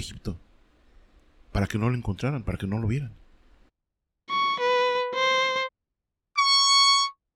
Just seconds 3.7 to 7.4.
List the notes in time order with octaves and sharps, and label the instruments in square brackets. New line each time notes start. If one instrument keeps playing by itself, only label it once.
[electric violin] C#6
B4
C5
[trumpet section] C#6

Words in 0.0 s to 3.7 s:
Egipto para que no lo encontraran, para que no lo vieran.